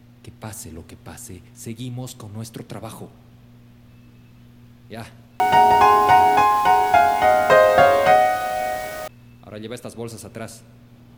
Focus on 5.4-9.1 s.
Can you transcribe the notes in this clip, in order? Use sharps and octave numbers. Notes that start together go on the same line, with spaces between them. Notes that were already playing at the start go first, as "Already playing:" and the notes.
Already playing: F#5 A#5
F#5 A#5
A#5
G#5 C6
F#5 A#5
G#5 C6
F#5 A#5
F5 G#5
D#5 F#5
C5 D#5
C#5 F5
D#5 F#5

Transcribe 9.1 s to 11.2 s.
ahora lleva estas bolsas atrás.